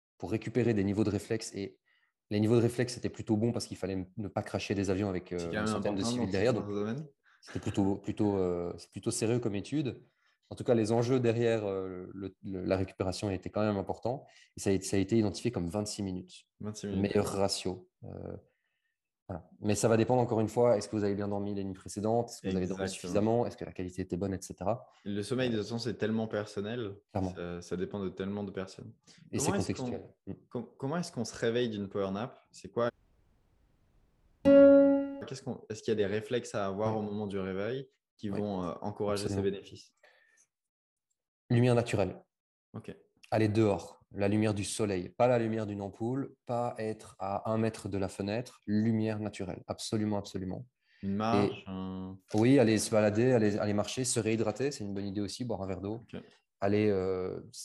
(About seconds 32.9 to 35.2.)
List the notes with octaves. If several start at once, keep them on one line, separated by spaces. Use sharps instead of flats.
C#4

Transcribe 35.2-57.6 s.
Est-ce qu'il y a des réflexes à avoir au moment du réveil qui vont euh, encourager ces bénéfices? Lumière naturelle. Ok. Aller dehors, la lumière du soleil, pas la lumière d'une ampoule, pas être à un mètre de la fenêtre, lumière naturelle, absolument, absolument. Une marche Oui, aller se balader, aller, marcher, se réhydrater, c'est une bonne idée aussi, boire un verre d'eau. Aller, euh,